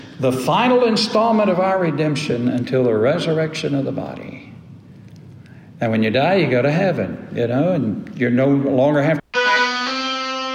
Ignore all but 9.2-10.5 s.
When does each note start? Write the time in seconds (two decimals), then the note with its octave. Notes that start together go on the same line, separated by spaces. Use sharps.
9.35 B3 B4
9.46 G#3
9.56 B3
9.86 C4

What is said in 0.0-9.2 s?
the final installment of our redemption until the resurrection of the body. And when you die, you go to heaven, you know, and you no longer have